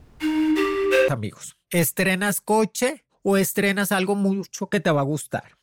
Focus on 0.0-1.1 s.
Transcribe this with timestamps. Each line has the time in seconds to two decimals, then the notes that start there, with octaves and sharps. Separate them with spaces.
0.21 D#4
0.56 G4
0.91 C5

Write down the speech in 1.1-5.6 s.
amigos. Estrenas coche o estrenas algo mucho que te va a gustar.